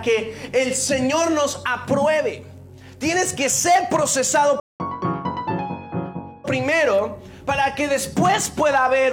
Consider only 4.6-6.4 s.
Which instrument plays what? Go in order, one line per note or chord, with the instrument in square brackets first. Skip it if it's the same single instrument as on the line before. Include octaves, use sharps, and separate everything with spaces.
[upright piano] F#1 C#6
B5
E2 C#3 F#3 C#6
C#6
F#1 B5
B5
E2 C#3 F#3 A5
G#5
F#1
E2 C#3 F#3
F#1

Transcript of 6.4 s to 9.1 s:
primero para que después pueda haber